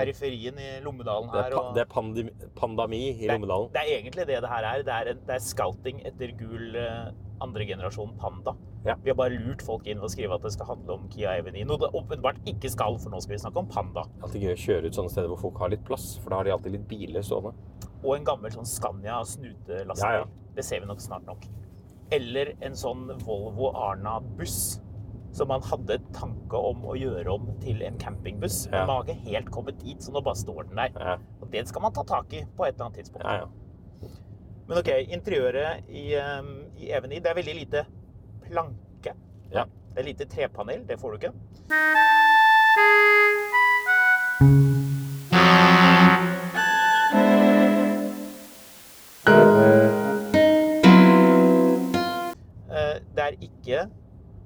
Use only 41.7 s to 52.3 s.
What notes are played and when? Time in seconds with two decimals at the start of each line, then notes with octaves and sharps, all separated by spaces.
41.71 D#4
41.95 A5
42.77 G#4
43.53 B5
43.87 F#5
44.41 C#3
45.33 F2 F3 F#3
46.54 A5 F#6 G#6 A6
47.11 G#3 B3 D4 E4 C5 E5
49.27 B2 D#3 G#3 A3 A#4 F#6
49.49 A2
49.98 C#3
50.34 D#4
50.83 F#3 B3 C4 E4 F4
51.94 F4